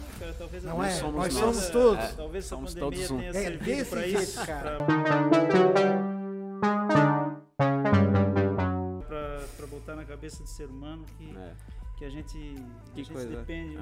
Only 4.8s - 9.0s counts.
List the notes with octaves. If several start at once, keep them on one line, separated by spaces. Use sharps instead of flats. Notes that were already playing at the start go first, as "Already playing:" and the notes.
Already playing: D3 D4
D#3 D#4
D#4
D3 D4
E3 E4
G4
F#3 F#4
G3 G4
G#3 G#4
D#4
D3 D4
C#3 C#4
G#3
G2 G3
G2 G3
G2 G3
F#2 F#3